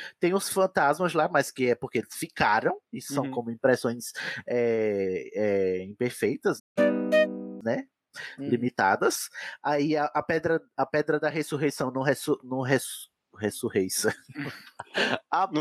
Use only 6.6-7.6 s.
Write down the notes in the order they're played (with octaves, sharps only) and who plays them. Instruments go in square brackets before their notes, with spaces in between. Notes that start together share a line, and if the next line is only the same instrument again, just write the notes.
[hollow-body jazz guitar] G3 B3 D#4 [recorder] D5
[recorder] D#5